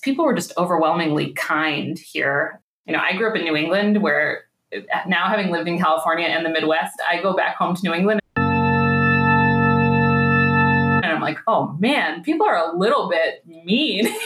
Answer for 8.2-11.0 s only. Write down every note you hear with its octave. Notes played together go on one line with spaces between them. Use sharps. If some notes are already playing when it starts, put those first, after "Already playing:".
F#2 C#3 A#3 A5 E6